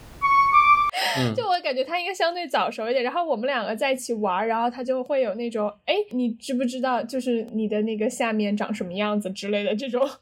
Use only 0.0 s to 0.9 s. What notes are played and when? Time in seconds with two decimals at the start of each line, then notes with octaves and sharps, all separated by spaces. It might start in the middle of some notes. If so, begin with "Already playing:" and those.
0.23 C#6
0.53 D6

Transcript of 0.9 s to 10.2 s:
就我感觉她应该相对早熟一点。然后我们两个在一起玩，然后她就会有那种，哎，你知不知道，就是你的那个下面长什么样子之类的这种，